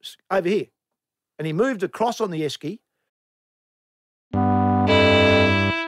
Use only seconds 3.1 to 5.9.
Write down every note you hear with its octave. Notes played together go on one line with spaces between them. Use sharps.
G2 B3
F2 E4